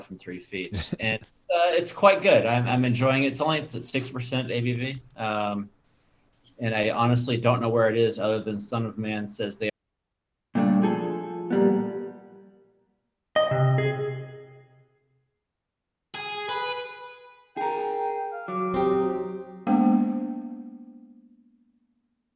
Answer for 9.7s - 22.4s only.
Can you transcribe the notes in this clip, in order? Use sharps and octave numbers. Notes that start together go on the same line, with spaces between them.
A#2 G3 A3 D4
F3 G#4 A4
A#2 G3 B3
D#5
C3
G#4
G#4
B4
G#4 A#4 G5
F5
F#3 D6
C4 D#4 G4
G#3 A#3 B3 D4 C5 G5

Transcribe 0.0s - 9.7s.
from three feet, and uh, it's quite good. I'm, I'm enjoying it. It's only six percent ABV, um, and I honestly don't know where it is, other than Son of Man says they